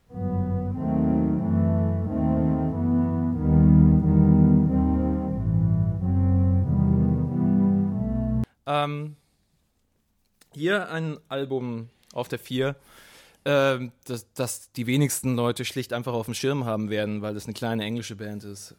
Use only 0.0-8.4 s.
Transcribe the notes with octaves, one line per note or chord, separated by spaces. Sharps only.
G1 F#2 F#3 B3
D#2 D#3 F#3 A3 C4
F#2 E3 A3
D#2 D#3 A3 C4
F#2 E3 B3
D#2 D#3 G3 B3
E2 D#3 G3 B3
D#2 D#3 G3 C4
A1 G2 E3
F#1 F#2 F#3 C4
E2 C3 D#3 G3 B3
G2 E3 G3 B3
B1 B2 A3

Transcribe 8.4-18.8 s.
Ähm, hier ein Album auf der 4, ähm, das, das die wenigsten Leute schlicht einfach auf dem Schirm haben werden, weil das eine kleine englische Band ist.